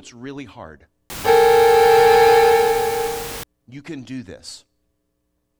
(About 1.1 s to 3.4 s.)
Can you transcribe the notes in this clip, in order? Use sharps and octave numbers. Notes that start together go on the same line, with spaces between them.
A4 A#4 G5 G#5